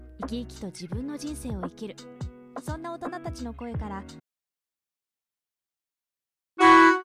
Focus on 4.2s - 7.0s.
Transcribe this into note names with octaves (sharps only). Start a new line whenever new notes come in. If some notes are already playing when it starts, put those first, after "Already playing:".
E4 F#4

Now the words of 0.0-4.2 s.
生き生きと自分の人生を生きる。そんな大人たちの声から